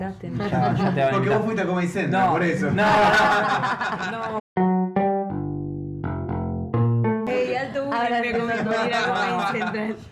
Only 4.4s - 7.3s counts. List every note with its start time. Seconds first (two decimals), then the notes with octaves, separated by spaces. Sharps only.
4.57 F#3
4.96 G3
5.30 G1
6.04 F1
6.29 F1
6.74 A#2
7.04 A3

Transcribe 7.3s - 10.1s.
Ey, alto Ahora me a.